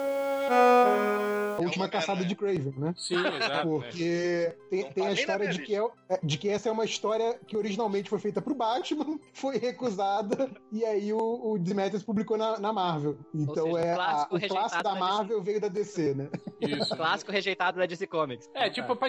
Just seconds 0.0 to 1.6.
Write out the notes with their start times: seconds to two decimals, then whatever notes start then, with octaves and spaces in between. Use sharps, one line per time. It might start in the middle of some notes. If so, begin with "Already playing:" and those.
Already playing: C#4
0.50 B3
0.84 G#3
1.18 G#3